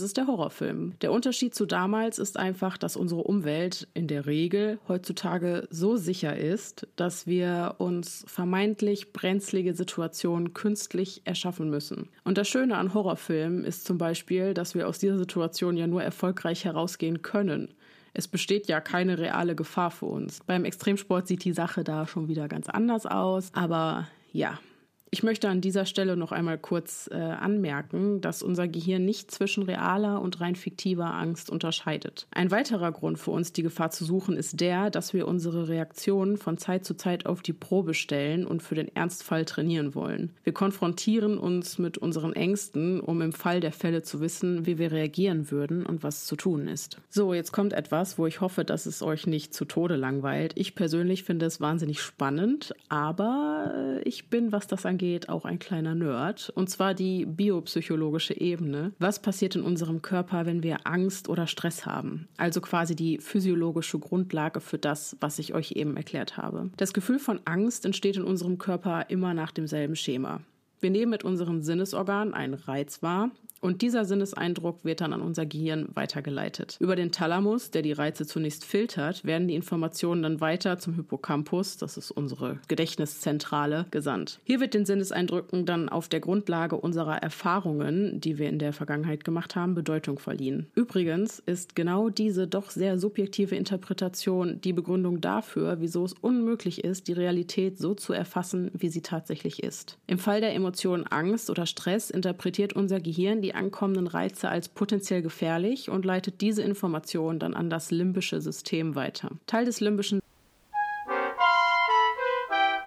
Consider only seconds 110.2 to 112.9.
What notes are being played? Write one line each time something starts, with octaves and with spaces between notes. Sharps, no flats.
G#5
B3 C#4 G4 A#4 C5
F5 B5 C6
A4 B5
B4 C5
E4 G4 E5 G5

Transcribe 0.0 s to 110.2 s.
es der Horrorfilm. Der Unterschied zu damals ist einfach, dass unsere Umwelt in der Regel heutzutage so sicher ist, dass wir uns vermeintlich brenzlige Situationen künstlich erschaffen müssen. Und das Schöne an Horrorfilmen ist zum Beispiel, dass wir aus dieser Situation ja nur erfolgreich herausgehen können. Es besteht ja keine reale Gefahr für uns. Beim Extremsport sieht die Sache da schon wieder ganz anders aus. Aber ja, ich möchte an dieser Stelle noch einmal kurz äh, anmerken, dass unser Gehirn nicht zwischen realer und rein fiktiver Angst unterscheidet. Ein weiterer Grund für uns, die Gefahr zu suchen, ist der, dass wir unsere Reaktionen von Zeit zu Zeit auf die Probe stellen und für den Ernstfall trainieren wollen. Wir konfrontieren uns mit unseren Ängsten, um im Fall der Fälle zu wissen, wie wir reagieren würden und was zu tun ist. So, jetzt kommt etwas, wo ich hoffe, dass es euch nicht zu Tode langweilt. Ich persönlich finde es wahnsinnig spannend, aber ich bin, was das angeht, angeht, auch ein kleiner Nerd. Und zwar die biopsychologische Ebene. Was passiert in unserem Körper, wenn wir Angst oder Stress haben? Also quasi die physiologische Grundlage für das, was ich euch eben erklärt habe. Das Gefühl von Angst entsteht in unserem Körper immer nach demselben Schema. Wir nehmen mit unseren Sinnesorganen einen Reiz wahr und dieser Sinneseindruck wird dann an unser Gehirn weitergeleitet. Über den Thalamus, der die Reize zunächst filtert, werden die Informationen dann weiter zum Hippocampus, das ist unsere Gedächtniszentrale, gesandt. Hier wird den Sinneseindrücken dann auf der Grundlage unserer Erfahrungen, die wir in der Vergangenheit gemacht haben, Bedeutung verliehen. Übrigens ist genau diese doch sehr subjektive Interpretation die Begründung dafür, wieso es unmöglich ist, die Realität so zu erfassen, wie sie tatsächlich ist. Im Fall der Emotion Angst oder Stress interpretiert unser Gehirn die die ankommenden Reize als potenziell gefährlich und leitet diese Information dann an das limbische System weiter. Teil des limbischen